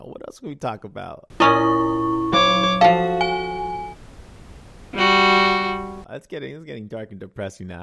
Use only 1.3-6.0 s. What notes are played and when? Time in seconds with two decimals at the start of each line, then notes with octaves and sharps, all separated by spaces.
1.40 A#2 C#4 E4 D#5 C#6
2.33 F#3 C#5 D6
2.81 F3 F#4 A4 F5
3.21 G#5
4.95 G3 F#4